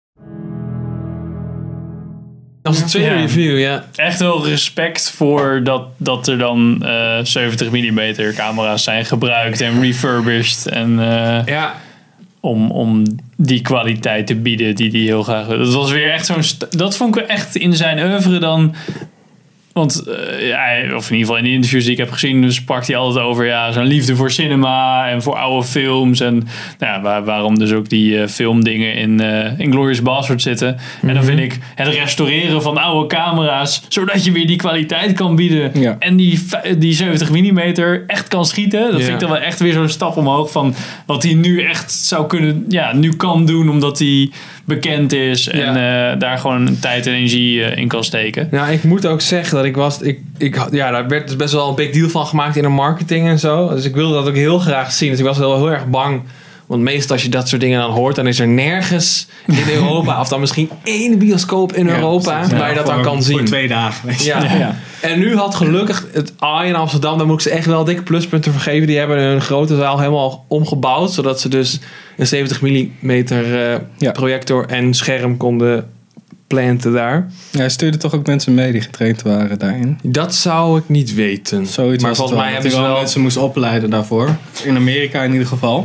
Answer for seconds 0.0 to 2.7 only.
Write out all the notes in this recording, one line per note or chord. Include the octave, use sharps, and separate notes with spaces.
E2 B2 D3 E3 G#3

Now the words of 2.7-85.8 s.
Als tweede Ja. review, ja. echt wel respect voor dat, dat er dan eh 70 mm camera's zijn gebruikt en refurbished. En eh, Ja, om, om die kwaliteit te bieden die hij heel graag wil. Dat was weer echt zo'n... Dat vond ik echt in zijn oeuvre dan... Want, eh, ja, of in ieder geval in de interviews die ik heb gezien, dus sprak hij altijd over ja, zijn liefde voor cinema en voor oude films. En nou ja, waar- waarom dus ook die eh, filmdingen in eh Inglourious Bastard zitten. En dan vind ik het restaureren van oude camera's, zodat je weer die kwaliteit kan bieden. Ja. En die, die 70 mm echt kan schieten. Dat vind ik dan wel echt weer zo'n stap omhoog van wat hij nu echt zou kunnen, ja, nu kan doen omdat hij bekend is en eh, daar gewoon tijd en energie eh, in kan steken. Nou, ik moet ook zeggen dat ik was. Ik, ik, ja, daar werd dus best wel een big deal van gemaakt in de marketing en zo. Dus ik wilde dat ook heel graag zien. Dus ik was wel heel erg bang. Want meestal als je dat soort dingen dan hoort, dan is er nergens in Europa, of dan misschien één bioscoop in Europa, waar je dat dan kan zien. Voor twee dagen. Ja. Ja. En nu had gelukkig het AI in Amsterdam, daar moet ik ze echt wel dikke pluspunten voor geven. Die hebben een grote zaal helemaal omgebouwd, zodat ze dus een 70 mm Ja. projector en scherm konden planten daar. Ja, hij stuurde toch ook mensen mee die getraind waren daarin. Dat zou ik niet weten. Zoiets maar volgens mij hebben ze wel... mensen moest opleiden daarvoor. In Amerika in ieder geval.